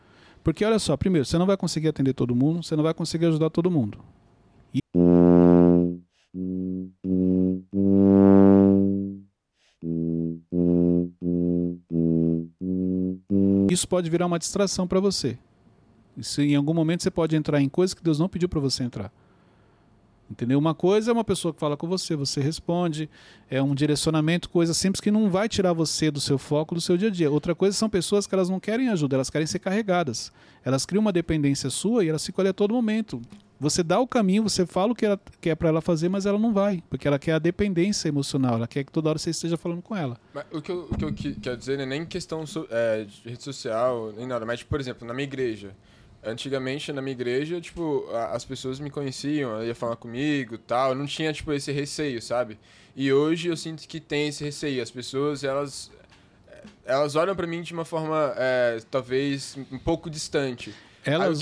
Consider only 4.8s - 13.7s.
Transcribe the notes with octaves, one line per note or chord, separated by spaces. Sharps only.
F2
F#2
F#2
G2
E2
F2
F2
E2
F#2
G2